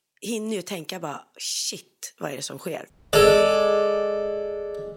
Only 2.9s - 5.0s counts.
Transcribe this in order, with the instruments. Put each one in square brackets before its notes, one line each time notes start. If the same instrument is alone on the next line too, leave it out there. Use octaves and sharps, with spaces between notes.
[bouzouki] G#3 [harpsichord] A4 D5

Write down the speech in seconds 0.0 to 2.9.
hinner ju tänka bara shit, vad är det som sker?